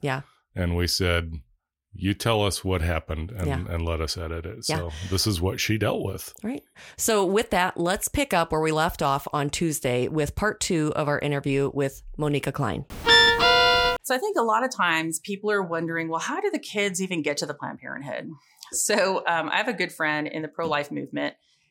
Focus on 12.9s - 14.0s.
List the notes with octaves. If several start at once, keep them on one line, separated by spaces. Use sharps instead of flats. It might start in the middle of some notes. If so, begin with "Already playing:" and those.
A#4 A6
B4 F5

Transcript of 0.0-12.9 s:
Yeah. And we said, you tell us what happened and, Yeah. and let us edit it. Yeah. So this is what she dealt with. Right. So with that, let's pick up where we left off on Tuesday with part 2 of our interview with Monica Cline.